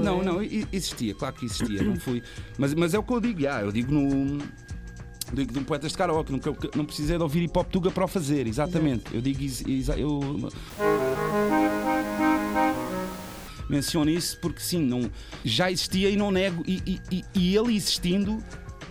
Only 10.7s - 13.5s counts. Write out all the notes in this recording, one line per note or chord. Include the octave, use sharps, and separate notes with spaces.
D#3 G#3
C3
D#3 G#3
G#3
C4 D#4
G#3
C4 D#4
G#3
C4 D#4
G#3
C4 D#4
B2
F#3